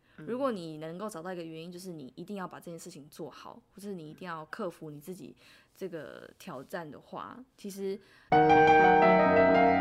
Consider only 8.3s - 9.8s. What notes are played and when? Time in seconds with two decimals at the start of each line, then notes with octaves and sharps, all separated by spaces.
8.32 D#3 F#5
8.50 G5
8.55 D#3
8.67 G5
8.79 F#3 F#5
9.02 F#3 E5
9.19 D#5
9.25 F#2
9.36 E5
9.48 F#2
9.54 F5